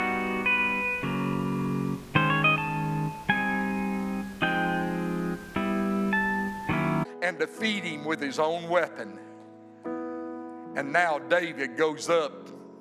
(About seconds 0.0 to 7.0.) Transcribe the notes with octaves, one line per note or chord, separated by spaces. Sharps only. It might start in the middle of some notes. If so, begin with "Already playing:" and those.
Already playing: G3 B3 D#4 F#4
B4
C#3 F#3 A#3
D#3 G#3 C#4 C5
C#5
D#5
A5
G3 C4 D#4 G#5
F3 G#3 C4 D#4 G5
G3 B3 E4
A5
D#3 F#3 A#3 C#4 E4